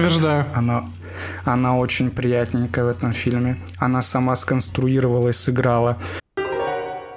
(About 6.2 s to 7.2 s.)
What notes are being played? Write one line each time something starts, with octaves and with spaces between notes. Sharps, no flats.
G4
C5
A#4
C#5
F#5